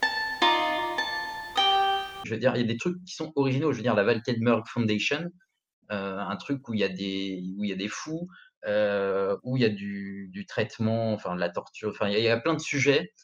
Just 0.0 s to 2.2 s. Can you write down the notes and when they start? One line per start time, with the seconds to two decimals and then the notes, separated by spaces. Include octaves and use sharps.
0.03 A5
0.42 D#4 F4 D5
0.98 A5
1.56 G4 G5 D#6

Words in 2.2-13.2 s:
Je veux dire, il y a des trucs qui sont originaux. Je veux dire, la Valkedmurg Foundation, euh, un truc où il y a des où il y a des fous, euh, où il y a du, du, traitement, enfin de la torture, enfin il y, a, plein de sujets.